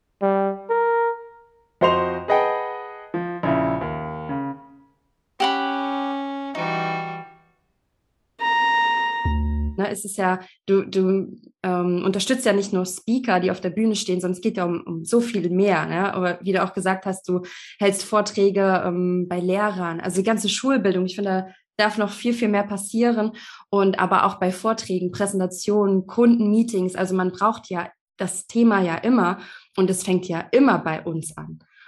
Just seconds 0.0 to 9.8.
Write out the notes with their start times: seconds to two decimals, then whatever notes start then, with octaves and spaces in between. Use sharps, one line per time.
0.22 G3
0.70 A#4
1.81 F2 F#4 C5 D#5 C6 F7
2.28 G#4 B4 D#5 F#5 G5 A5
3.14 F3
3.43 A#1 C#3 E4
3.81 D#2
4.29 C#3
5.40 C#4 G4 F#5 B5
6.55 E3 G3 D#4 F#4
8.41 A#5
9.25 D2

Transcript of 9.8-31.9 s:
Ne? Es ist ja, du, du ähm, unterstützt ja nicht nur Speaker, die auf der Bühne stehen, sondern es geht ja um, um so viel mehr. Ne? Aber wie du auch gesagt hast, du hältst Vorträge ähm, bei Lehrern, also die ganze Schulbildung. Ich finde, da darf noch viel, viel mehr passieren. Und aber auch bei Vorträgen, Präsentationen, Kundenmeetings. Also man braucht ja das Thema ja immer und es fängt ja immer bei uns an.